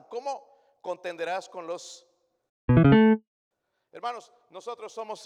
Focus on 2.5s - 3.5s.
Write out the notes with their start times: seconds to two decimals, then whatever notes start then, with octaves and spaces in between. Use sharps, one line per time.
2.69 B2
2.77 E3
2.84 C#3
2.92 A3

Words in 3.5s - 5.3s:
Hermanos, nosotros somos